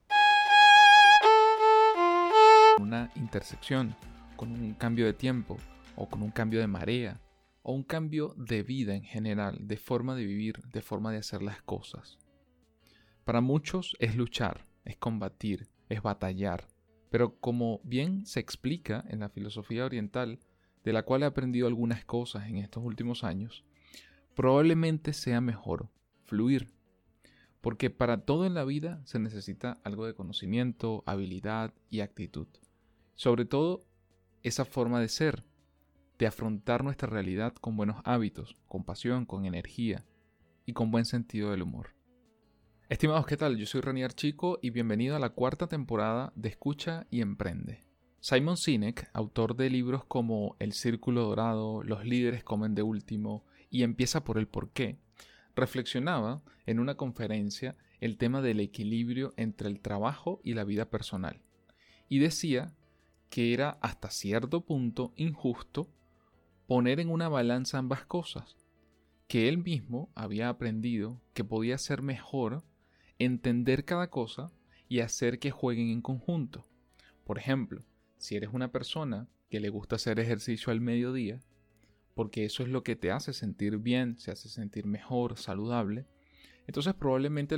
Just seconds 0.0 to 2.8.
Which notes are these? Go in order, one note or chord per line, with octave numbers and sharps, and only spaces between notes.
G#5
G#5
A4
A4
F4
A4